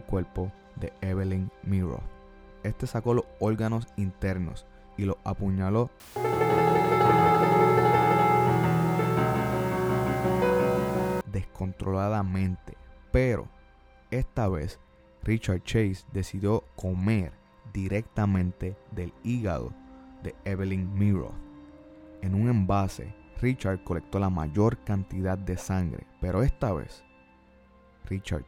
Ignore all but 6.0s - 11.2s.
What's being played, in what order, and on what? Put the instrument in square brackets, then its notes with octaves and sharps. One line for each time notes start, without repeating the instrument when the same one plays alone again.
[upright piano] B2 G#4
A4
E2 G#4
A4
E2 G#4
A4
F#3 G#4
A4
B2 G#4
A4
G#4
E2 A4
G#4
E2 A4
G#4
F#3 A4
G#4
B2 A4
G#4
E2 A4
G#4
E2 A4
G#4
F#3 A4
G#4
B2
E2
E2
F#3
B2 A4
C#2
C#2
F#3
B2
C#2
C#2
F#3
B2 B4
C#2
C#2
F#3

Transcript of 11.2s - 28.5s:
descontroladamente, pero esta vez Richard Chase decidió comer directamente del hígado de Evelyn Miro. En un envase, Richard colectó la mayor cantidad de sangre, pero esta vez Richard